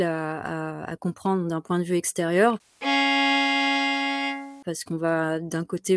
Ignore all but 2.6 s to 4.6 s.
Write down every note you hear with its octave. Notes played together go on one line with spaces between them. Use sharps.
C#4 F5